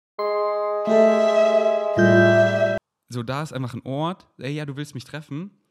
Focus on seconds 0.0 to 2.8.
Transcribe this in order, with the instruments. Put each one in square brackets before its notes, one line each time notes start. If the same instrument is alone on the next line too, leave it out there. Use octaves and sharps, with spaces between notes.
[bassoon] G#3 [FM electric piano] C6
[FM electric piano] A3 G4 A4 [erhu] E5
[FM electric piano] A2 F4 G6 [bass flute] G3 [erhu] E5